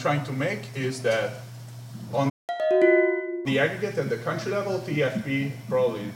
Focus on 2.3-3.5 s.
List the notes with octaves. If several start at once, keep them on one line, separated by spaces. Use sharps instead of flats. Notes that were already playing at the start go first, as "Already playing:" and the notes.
F5
D#5
F#4
F4